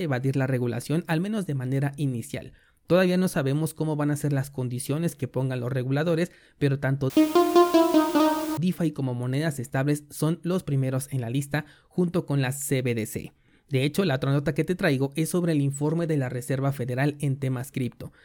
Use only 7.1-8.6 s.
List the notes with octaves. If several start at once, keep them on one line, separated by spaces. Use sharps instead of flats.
D#4
F4
F4
E4
D#4
D4
D#4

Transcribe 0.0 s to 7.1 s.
evadir la regulación, al menos de manera inicial. Todavía no sabemos cómo van a ser las condiciones que pongan los reguladores, pero tanto